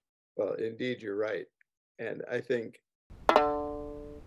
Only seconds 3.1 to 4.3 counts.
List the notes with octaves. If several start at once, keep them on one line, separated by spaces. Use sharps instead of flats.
E3
D3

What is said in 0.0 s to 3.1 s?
Well, indeed, you're right. And I think